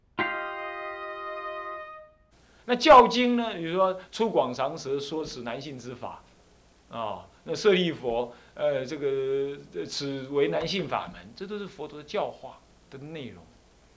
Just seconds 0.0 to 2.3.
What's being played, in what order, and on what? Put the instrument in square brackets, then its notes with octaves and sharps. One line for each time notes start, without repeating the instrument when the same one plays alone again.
[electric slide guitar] F4 G4 F5 [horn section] D#5